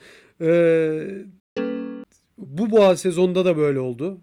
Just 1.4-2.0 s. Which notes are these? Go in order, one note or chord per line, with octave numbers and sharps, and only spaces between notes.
G3 A#3 C#4 A4 B4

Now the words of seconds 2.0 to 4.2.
Bu boğa sezonda da böyle oldu.